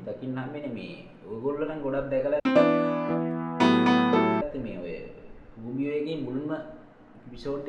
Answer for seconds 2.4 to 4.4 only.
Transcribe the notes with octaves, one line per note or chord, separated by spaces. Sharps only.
C4
E3 B3 D4 E4
E3 B3 E4
A2 F#3 A3 B3 E4 G4
B3
A2 F#3 A3 E4 G4 A4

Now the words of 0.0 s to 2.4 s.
දකින්න හම්බෙන්නේ මේ ඔයගොල්ලෝ නම් ගොඩක් දැකලා